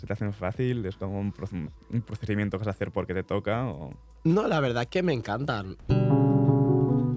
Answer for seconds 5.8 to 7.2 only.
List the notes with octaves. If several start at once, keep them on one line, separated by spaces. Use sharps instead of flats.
B2 D3 G3
C#3
G3
C#3
F#4
B3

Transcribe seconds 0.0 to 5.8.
¿Se te hacen fácil? ¿Es como un, proce- un procedimiento que vas a hacer porque te toca? O... No, la verdad que me encantan.